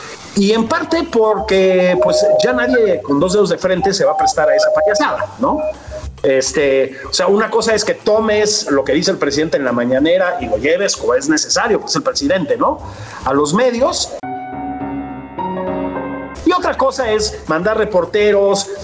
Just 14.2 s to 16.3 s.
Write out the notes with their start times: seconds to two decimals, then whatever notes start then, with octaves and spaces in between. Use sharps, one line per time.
14.23 C3 F#5
14.52 C#2
14.80 C#2
15.10 C3
15.38 F#3 A#5
15.57 C#5
15.67 C#2 D#5
15.95 C#2 C5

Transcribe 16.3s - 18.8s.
Y otra cosa es mandar reporteros,